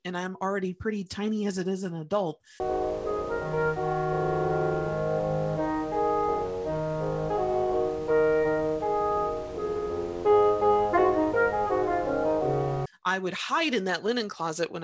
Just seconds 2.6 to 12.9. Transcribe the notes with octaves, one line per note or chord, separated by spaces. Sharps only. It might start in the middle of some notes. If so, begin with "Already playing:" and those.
Already playing: D#3 F#4
G#2
F#2 G#4
A#4
D#3
A#4
D#3 F#4
F2
D#3
G#2
D#3
D#3 D#4
D#3 G#4
F#2
D#3 D#4
G#2
G#4
D#3 F#4
D#3
D#3 A#4
D#3
D#3 G#4
F#2
F2 G#4
F2
G#2 G#4
G#2 G#4
F4
G#2 F#4
D#4
G#2 A#4
G#4
G#4
G#2 F#4
F4
D#3 C#4
D#4
C#3 F#4